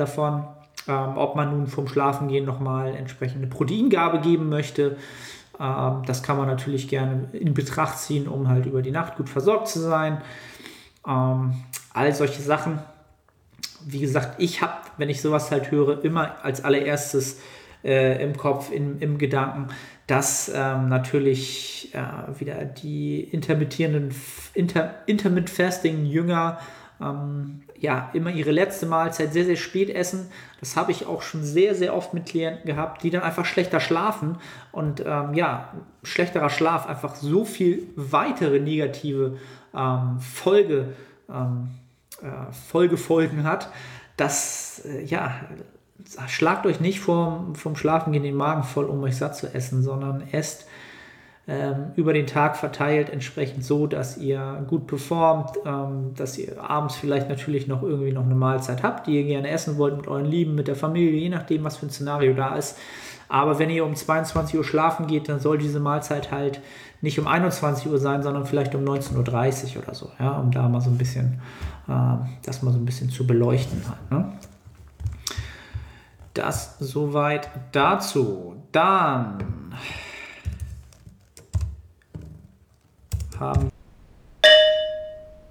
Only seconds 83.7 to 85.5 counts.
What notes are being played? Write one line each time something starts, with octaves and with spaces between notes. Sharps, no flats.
D#5 A#6 F#7